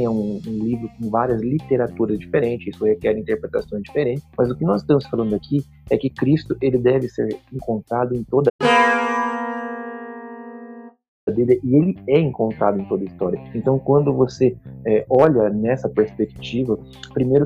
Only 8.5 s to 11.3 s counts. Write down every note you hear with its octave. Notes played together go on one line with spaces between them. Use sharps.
A#3 B3 G#4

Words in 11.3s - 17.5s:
a Bíblia e ele é encontrado em toda a história. Então, quando você é, olha nessa perspectiva, primeiro